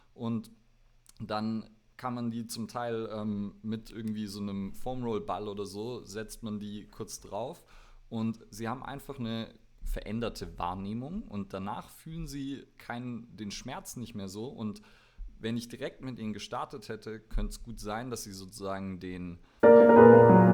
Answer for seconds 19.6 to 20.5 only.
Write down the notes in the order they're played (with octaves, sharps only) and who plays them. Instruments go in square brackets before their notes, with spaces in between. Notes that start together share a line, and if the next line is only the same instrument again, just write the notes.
[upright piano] A#3 A#4 D5
A#3
A#4
A#2 G#4 B4
A#3
F#3